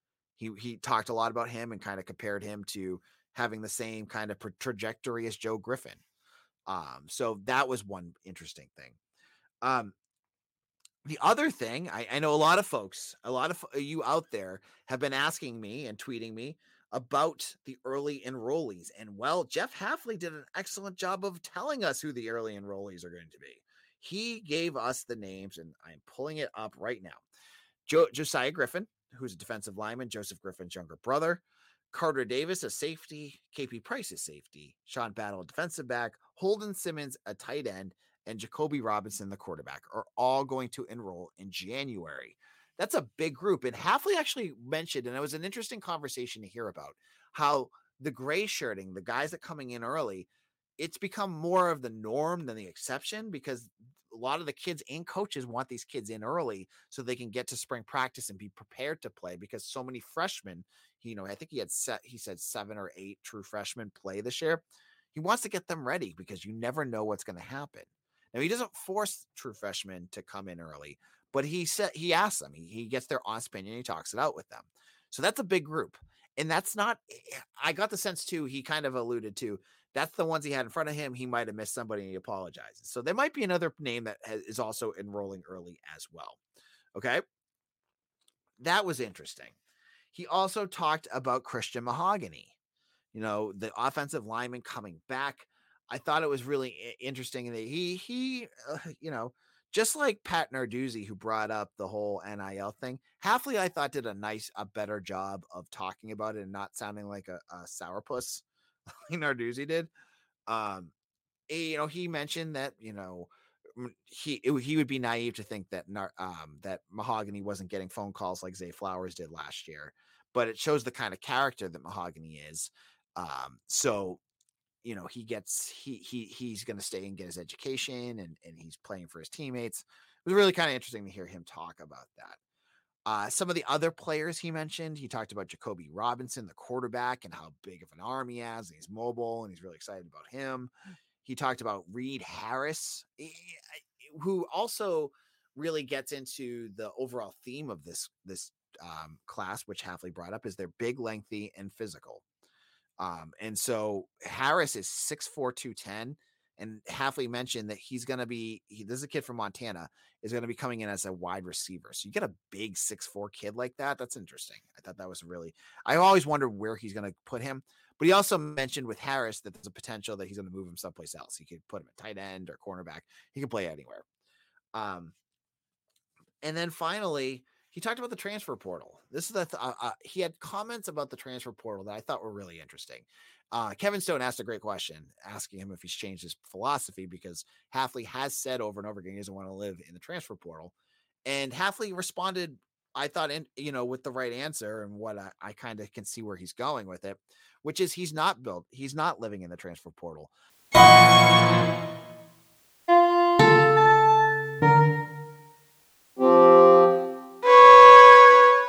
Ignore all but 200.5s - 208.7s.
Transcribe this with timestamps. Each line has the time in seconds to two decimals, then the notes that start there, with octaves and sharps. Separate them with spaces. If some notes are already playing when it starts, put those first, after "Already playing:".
200.75 A#2 E3 F3 D#5 F#5 B5 C#6
202.88 F4
203.39 C#3 A4
203.77 A5
204.62 D3 A#4
206.19 F3 C4 G4
207.44 B4 C#5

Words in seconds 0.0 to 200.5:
He he talked a lot about him and kind of compared him to having the same kind of trajectory as Joe Griffin. Um, so that was one interesting thing. Um, the other thing, I, I know a lot of folks, a lot of you out there have been asking me and tweeting me about the early enrollees. And well, Jeff Hafley did an excellent job of telling us who the early enrollees are going to be. He gave us the names, and I'm pulling it up right now. Jo- Josiah Griffin, who's a defensive lineman, Joseph Griffin's younger brother. Carter Davis, a safety. KP Price, a safety. Sean Battle, a defensive back. Holden Simmons, a tight end. And Jacoby Robinson, the quarterback, are all going to enroll in January. That's a big group. And Hafley actually mentioned, and it was an interesting conversation to hear about how the gray shirting, the guys that coming in early, it's become more of the norm than the exception because a lot of the kids and coaches want these kids in early so they can get to spring practice and be prepared to play because so many freshmen, you know, I think he had set he said seven or eight true freshmen play this year. He wants to get them ready because you never know what's going to happen. Now he doesn't force true freshmen to come in early, but he said he asks them. He, he gets their honest opinion. He talks it out with them. So that's a big group, and that's not. Eh, I got the sense too. He kind of alluded to that's the ones he had in front of him. He might have missed somebody and he apologizes. So there might be another name that has, is also enrolling early as well. Okay. That was interesting. He also talked about Christian Mahogany, you know, the offensive lineman coming back. I thought it was really interesting that he, he, uh, you know, just like Pat Narduzzi, who brought up the whole NIL thing, Hafley I thought did a nice, a better job of talking about it and not sounding like a, a sourpuss like Narduzzi did. Um, he, you know, he mentioned that you know he it, he would be naive to think that um that Mahogany wasn't getting phone calls like Zay Flowers did last year, but it shows the kind of character that Mahogany is. Um, so you know he gets he he he's going to stay and get his education and and he's playing for his teammates. It was really kind of interesting to hear him talk about that. Uh, some of the other players he mentioned, he talked about Jacoby Robinson, the quarterback, and how big of an arm he has. And he's mobile and he's really excited about him. He talked about Reed Harris, who also really gets into the overall theme of this this um, class, which Hafley brought up, is they're big, lengthy, and physical. Um, and so Harris is 6'4, 210 and Hafley mentioned that he's going to be, he, this is a kid from Montana, is going to be coming in as a wide receiver. So you get a big six four kid like that. That's interesting. I thought that was really, I always wondered where he's going to put him. But he also mentioned with Harris that there's a potential that he's going to move him someplace else. He could put him at tight end or cornerback. He can play anywhere. Um, and then finally, he talked about the transfer portal. This is the th- uh, uh, he had comments about the transfer portal that I thought were really interesting. Uh, Kevin Stone asked a great question, asking him if he's changed his philosophy because Hafley has said over and over again he doesn't want to live in the transfer portal, and Hafley responded. I thought, in, you know, with the right answer and what I, I kind of can see where he's going with it, which is he's not built, he's not living in the transfer portal.